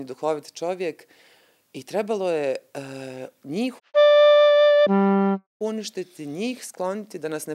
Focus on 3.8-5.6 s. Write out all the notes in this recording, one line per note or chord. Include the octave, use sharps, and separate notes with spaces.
D5
G3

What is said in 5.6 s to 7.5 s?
uništiti, njih skloniti da nas ne